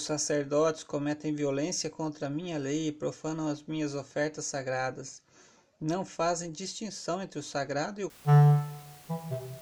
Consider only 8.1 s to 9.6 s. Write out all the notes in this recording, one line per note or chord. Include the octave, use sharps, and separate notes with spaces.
D3
E3
C3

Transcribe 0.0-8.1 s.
sacerdotes cometem violência contra a minha lei e profanam as minhas ofertas sagradas. Não fazem distinção entre o sagrado e o